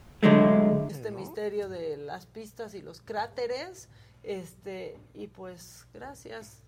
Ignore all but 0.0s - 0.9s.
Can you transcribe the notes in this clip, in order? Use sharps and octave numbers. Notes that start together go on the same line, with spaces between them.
D3 F#3 G#3 A3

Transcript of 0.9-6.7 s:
este ¿no? misterio de las pistas y los cráteres. Este, y pues, gracias.